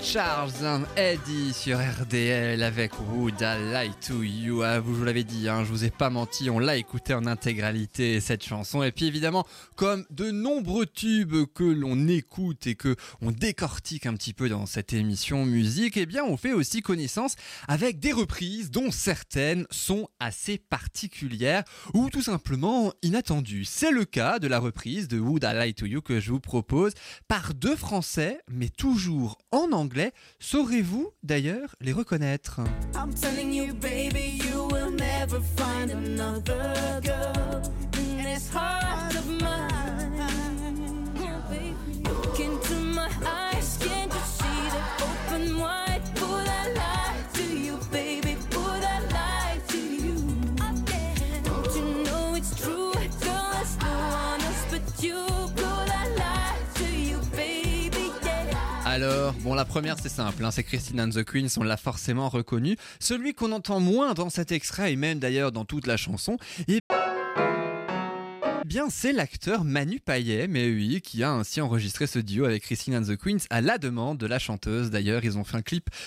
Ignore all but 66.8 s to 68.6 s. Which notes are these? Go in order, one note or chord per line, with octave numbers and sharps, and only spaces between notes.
F#4 C#5 E6
C5
E3 G#3 F4
F#3
C#4 D#4 D5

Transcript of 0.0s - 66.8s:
Charles and Eddie sur RDL avec Would I Lie to You. Ah, vous, je vous l'avais dit, hein, je vous ai pas menti, on l'a écouté en intégralité cette chanson. Et puis évidemment, comme de nombreux tubes que l'on écoute et que on décortique un petit peu dans cette émission musique, eh bien on fait aussi connaissance avec des reprises dont certaines sont assez particulières ou tout simplement inattendues. C'est le cas de la reprise de Would I Lie to You que je vous propose par deux Français, mais toujours en Saurez-vous d'ailleurs les reconnaître? Alors, bon, la première c'est simple, hein, c'est Christine and the Queens, on l'a forcément reconnu. Celui qu'on entend moins dans cet extrait et même d'ailleurs dans toute la chanson, eh